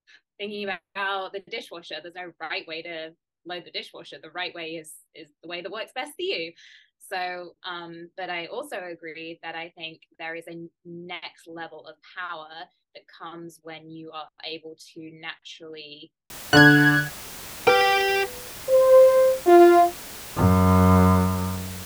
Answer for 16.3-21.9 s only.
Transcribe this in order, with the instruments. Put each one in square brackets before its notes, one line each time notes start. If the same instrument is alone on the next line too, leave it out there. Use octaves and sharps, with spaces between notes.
[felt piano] D3 D4 [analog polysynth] F#6 G#6
[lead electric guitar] G4 G5 [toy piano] B4
[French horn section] C5
F4
[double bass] F#2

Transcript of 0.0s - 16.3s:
thinking about the dishwasher there's no right way to load the dishwasher the right way is is the way that works best for you so um but i also agree that i think there is a next level of power that comes when you are able to naturally